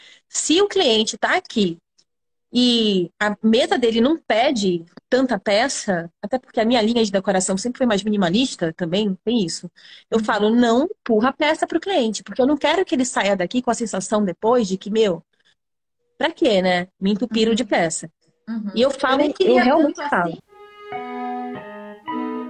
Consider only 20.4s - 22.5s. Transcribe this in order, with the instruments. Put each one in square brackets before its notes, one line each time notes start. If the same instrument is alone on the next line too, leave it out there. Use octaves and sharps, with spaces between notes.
[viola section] G#4
[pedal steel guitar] B3 F#5
G#3 D#5 A5
[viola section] B3 D#4 [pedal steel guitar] A4 B5